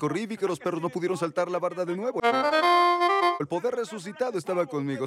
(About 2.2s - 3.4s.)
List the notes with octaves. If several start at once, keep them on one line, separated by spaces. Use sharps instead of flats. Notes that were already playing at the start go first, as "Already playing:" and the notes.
A#3
C4
D4
D#4
F4
F4
G4
F4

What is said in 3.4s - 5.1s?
El poder resucitado estaba conmigo.